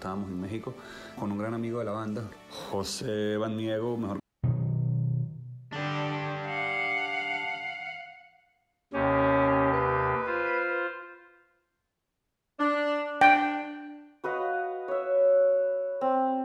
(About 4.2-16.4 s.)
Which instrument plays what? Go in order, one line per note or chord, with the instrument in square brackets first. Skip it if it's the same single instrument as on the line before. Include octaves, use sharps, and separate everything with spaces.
[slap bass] B2 D#3 F#3
[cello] D3 [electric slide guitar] D4 G4
[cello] F5 F#5
[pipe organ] D#2 C3 G4 [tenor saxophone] C#4
[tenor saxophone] B4
[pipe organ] F4 C5
[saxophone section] D4
[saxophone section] D4 [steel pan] G5
[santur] F#4 B4 D#5 F5
C#5 E5
C4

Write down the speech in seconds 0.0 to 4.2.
estábamos en México con un gran amigo de la banda, José Van Niego, mejor